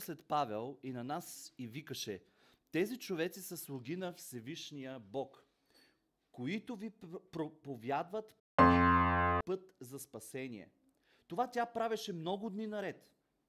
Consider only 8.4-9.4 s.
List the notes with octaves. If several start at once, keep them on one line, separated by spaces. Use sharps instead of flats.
F2 C6